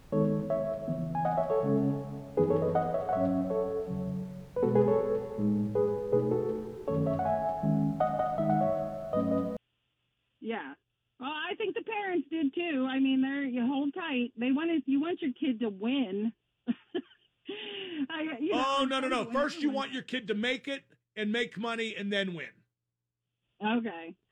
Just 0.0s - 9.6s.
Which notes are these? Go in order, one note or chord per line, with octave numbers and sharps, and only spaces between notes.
D#3 G#3 B3 D#4 A4 C#5
C#5 E5
C#3 E3 B3
G#5
D#5 F#5
C#5 E5
A4 C#5
C#3 G#3 C#4
F#2 E3 B3 D#4 G#4 B4
A4 C#5
B4 D#5
D#5 F#5
C#5 E5
F#5
G#2 F#3 C#4 C#5 E5
A4 C#5
E2 C#3 F#3
B4
B2 G#3 B3 F#4 A4
G#4 B4
A4 C#5
A2 G#3 D#4
G#4 B4
B2 A3 D#4 G#4 B4
F#4 A4
F#2 D#3 A3 C#4 A4 C#5
C#5 E5
F#5
E5 G#5
D#3 G#3 C#4
D#5 F#5
D#5 F#5
D#3 G#3 D#4 E5
F#5
C#5 E5
G#2 F#3 A3 C#4 B4 D#5
B4 D#5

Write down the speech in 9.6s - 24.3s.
yeah. Well, I think the parents did too. I mean, they're you hold tight. They want to, you want your kid to win. I, you know, oh no, no, no! First, you want your kid to make it and make money, and then win. Okay,